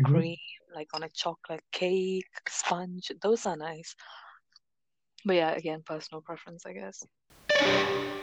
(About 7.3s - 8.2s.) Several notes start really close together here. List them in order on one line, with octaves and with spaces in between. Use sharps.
D5 C#5 D4 G4